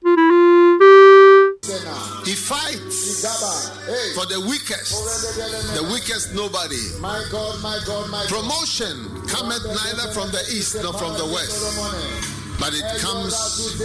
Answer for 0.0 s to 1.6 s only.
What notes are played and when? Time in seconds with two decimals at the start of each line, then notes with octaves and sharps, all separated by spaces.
0.05 F4
0.17 E4
0.31 F4
0.81 G4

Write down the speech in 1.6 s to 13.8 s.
He fights for the weakest. The weakest nobody. My God, my God, my God. Promotion cometh neither from the east nor from the west, but it comes